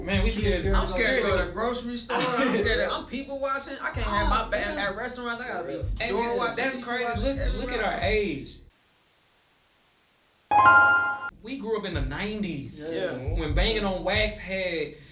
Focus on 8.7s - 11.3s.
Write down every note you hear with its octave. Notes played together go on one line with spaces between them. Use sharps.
G#5
C6
F6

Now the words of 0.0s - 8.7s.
Man, we scared. scared I'm scared to go to the grocery store. I'm scared. Of, I'm people watching. I can't have my back at restaurants. I gotta be Hey, door watching. that's crazy. Look, look at our age.